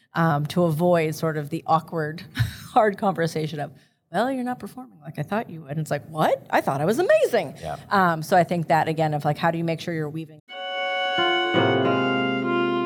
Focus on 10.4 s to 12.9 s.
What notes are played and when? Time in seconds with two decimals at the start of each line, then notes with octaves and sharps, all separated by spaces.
10.54 C#5 F#5
11.18 F4
11.54 A2 C3 A#3
11.85 G#3 F5
12.46 F4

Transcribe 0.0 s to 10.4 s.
um, to avoid sort of the awkward, hard conversation of, well, you're not performing like I thought you would. And it's like, what? I thought I was amazing. Yeah. Um, so I think that again of like, how do you make sure you're weaving